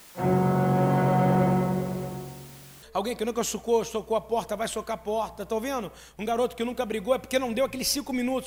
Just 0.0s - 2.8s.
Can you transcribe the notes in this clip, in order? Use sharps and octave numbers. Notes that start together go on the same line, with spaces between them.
F#1 C#2 C3 F#3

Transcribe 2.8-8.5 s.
Alguém que nunca socou, socou a porta, vai socar a porta. Está vendo? Um garoto que nunca brigou é porque não deu aqueles cinco minutos.